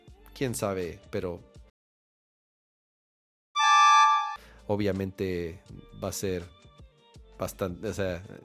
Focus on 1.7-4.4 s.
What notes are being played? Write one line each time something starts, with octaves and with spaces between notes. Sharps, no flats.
G#5 A5 D6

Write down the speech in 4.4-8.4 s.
obviamente va a ser bastante, o sea,